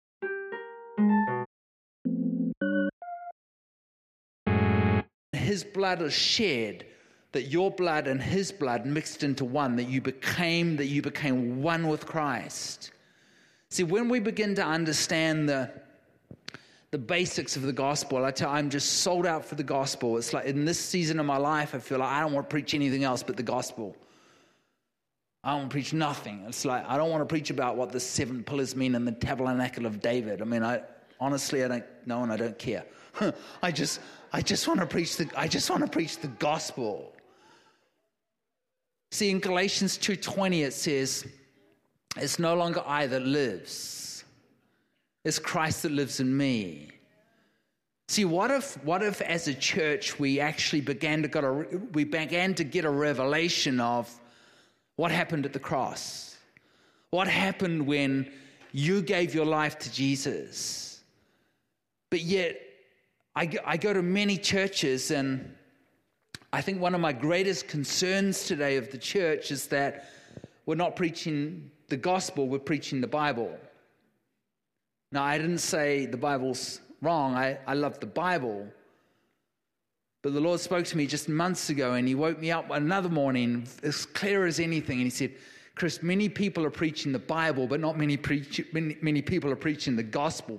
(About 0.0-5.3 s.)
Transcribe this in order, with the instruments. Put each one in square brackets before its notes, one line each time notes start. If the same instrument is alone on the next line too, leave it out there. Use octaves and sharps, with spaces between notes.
[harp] G4
A#4
G#3
A5
B2
[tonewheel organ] F3 A3 B3 C4
G3 D4 C#5 F#6
F5
[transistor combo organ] F#2 A2 G#3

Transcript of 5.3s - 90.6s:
his blood is shed, that your blood and his blood mixed into one, that you became, that you became one with Christ. See, when we begin to understand the the basics of the gospel. I tell I'm just sold out for the gospel. It's like in this season of my life, I feel like I don't want to preach anything else but the gospel. I don't preach nothing. It's like I don't want to preach about what the seven pillars mean in the tabernacle of David. I mean, I honestly I don't know and I don't care. I just I just want to preach the I just want to preach the gospel. See in Galatians 2:20 it says, It's no longer I that lives it's Christ that lives in me. See, what if, what if as a church we actually began to, get a, we began to get a revelation of what happened at the cross? What happened when you gave your life to Jesus? But yet, I, I go to many churches, and I think one of my greatest concerns today of the church is that we're not preaching the gospel, we're preaching the Bible. Now, I didn't say the Bible's wrong. I, I love the Bible. But the Lord spoke to me just months ago and He woke me up another morning, as clear as anything. And He said, Chris, many people are preaching the Bible, but not many, preach, many, many people are preaching the gospel.